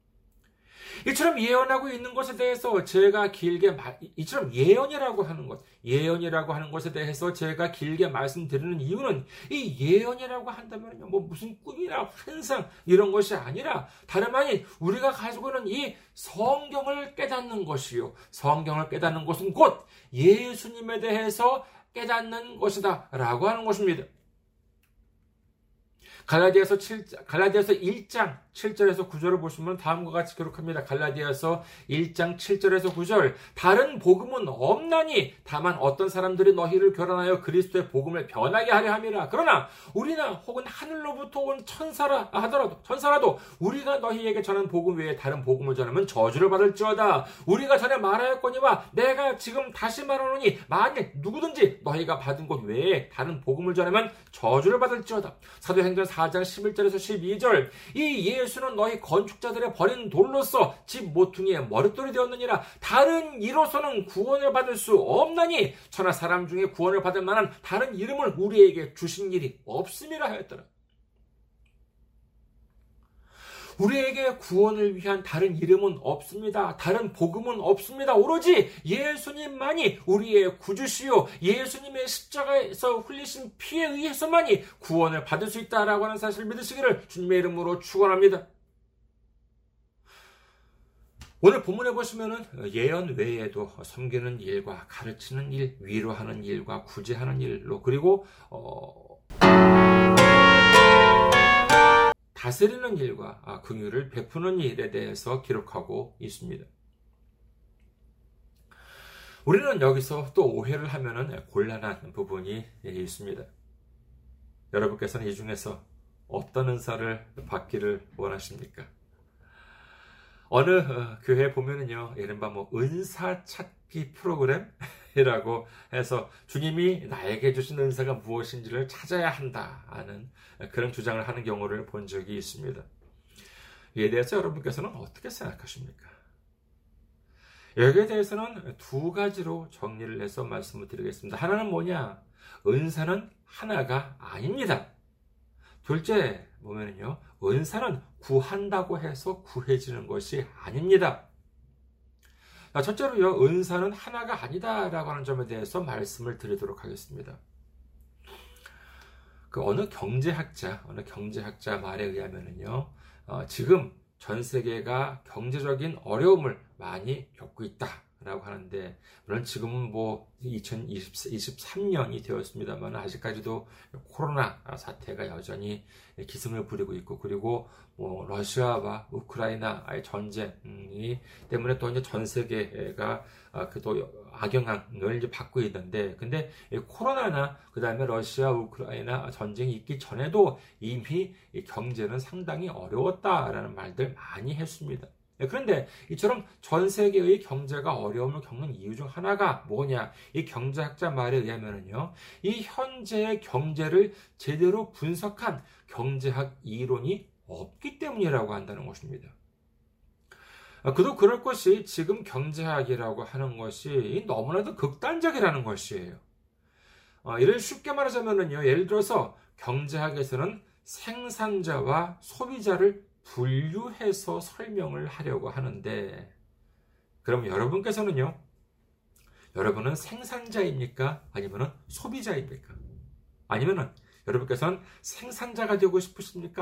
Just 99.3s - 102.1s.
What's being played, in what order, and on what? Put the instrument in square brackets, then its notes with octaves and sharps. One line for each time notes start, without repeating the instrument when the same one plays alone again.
[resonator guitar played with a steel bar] F#2 A2 F#3
[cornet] C#4
[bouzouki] C#4 C5 C#5 [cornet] A#4
[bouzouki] A3 B4 C5
[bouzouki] B3 [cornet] C#5
[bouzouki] D4 A#4 [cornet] G5